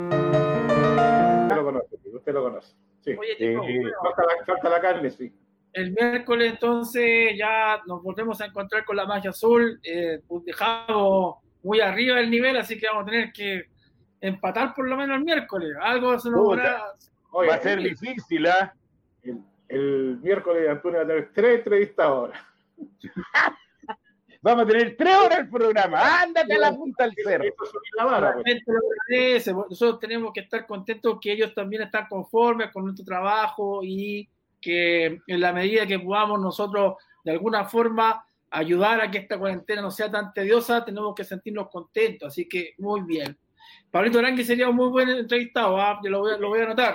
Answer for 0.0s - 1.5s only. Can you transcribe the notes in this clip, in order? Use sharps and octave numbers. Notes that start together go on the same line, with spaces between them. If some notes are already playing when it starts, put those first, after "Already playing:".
Already playing: F3
D3 D#5
D3 D#5
A#3
D5
D3
D#5
A#3 F5
F3